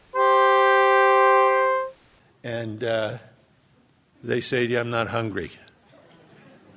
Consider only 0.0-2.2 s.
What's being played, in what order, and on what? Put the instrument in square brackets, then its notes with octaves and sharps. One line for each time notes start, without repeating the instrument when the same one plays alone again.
[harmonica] G4 C5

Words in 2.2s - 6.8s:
and uh, they say to you, I'm not hungry.